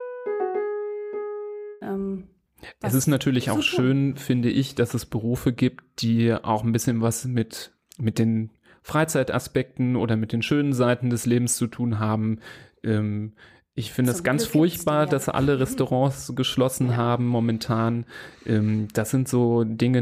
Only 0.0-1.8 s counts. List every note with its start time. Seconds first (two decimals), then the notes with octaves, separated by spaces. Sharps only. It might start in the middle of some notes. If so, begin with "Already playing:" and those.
Already playing: B4
0.26 G#4
0.40 F#4
0.54 G#4
1.13 G#4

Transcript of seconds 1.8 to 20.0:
Ähm, es ist natürlich auch schön, finde ich, dass es Berufe gibt, die auch ein bisschen was mit, mit den Freizeitaspekten oder mit den schönen Seiten des Lebens zu tun haben. Ähm, ich finde es ganz furchtbar, dass alle Restaurants geschlossen ja. haben momentan. Ähm, das sind so Dinge.